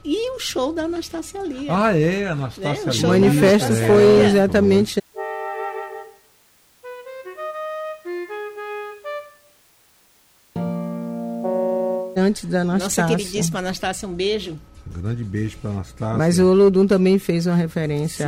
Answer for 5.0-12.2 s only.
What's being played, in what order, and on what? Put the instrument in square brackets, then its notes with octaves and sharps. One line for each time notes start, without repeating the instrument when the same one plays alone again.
[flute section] G4 A4 D#5
[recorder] B4
C5
F#4
D#5
D#5
F4
G#4
G#4
D5
[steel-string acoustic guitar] F3 A#3 D5
[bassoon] F#3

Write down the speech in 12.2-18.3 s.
antes da Nossa Anastácia. queridíssima Anastácia, um beijo. Um grande beijo para Anastácia. Mas o Olodum também fez uma referência